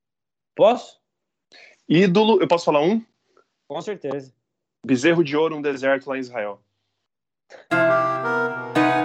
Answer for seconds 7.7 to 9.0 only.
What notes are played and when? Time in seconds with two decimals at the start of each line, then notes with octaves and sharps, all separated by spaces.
7.71 C3 F3 E4 F5
7.89 G4
8.24 B3 A#4
8.54 B2
8.75 C3 D#4 B4 F#5 G#5